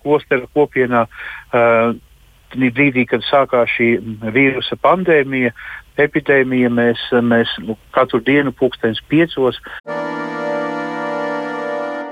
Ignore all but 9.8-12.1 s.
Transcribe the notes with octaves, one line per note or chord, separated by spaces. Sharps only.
E3 A#3 B3 D4 A#4 D5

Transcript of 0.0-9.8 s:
klostera kopienā. Uh, brīdī, kad sākās šī vīrusa pandēmija, epidēmija. Mēs, mēs nu, katru dienu pulkstenis piecos